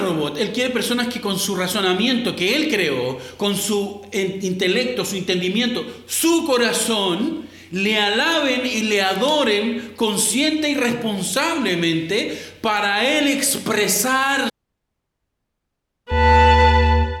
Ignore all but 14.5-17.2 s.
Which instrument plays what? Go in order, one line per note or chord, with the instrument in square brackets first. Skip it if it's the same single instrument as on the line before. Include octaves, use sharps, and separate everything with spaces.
[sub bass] D#2 [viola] B4 A5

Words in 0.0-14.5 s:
robot, él quiere personas que con su razonamiento que él creó, con su intelecto, su entendimiento, su corazón, le alaben y le adoren consciente y responsablemente para él expresar